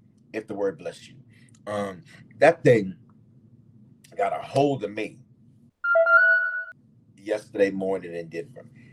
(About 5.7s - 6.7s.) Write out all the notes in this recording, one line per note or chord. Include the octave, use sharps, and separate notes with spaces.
F6
E5
F6
F#6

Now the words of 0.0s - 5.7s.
If the word bless you. Um, that thing got a hold of me